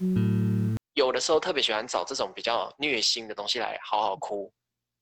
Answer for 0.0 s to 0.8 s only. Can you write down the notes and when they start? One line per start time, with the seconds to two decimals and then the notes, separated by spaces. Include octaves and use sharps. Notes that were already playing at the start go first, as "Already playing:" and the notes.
Already playing: F#3
0.16 A2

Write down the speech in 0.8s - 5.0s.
有的时候特别喜欢找这种比较虐心的东西来好好哭。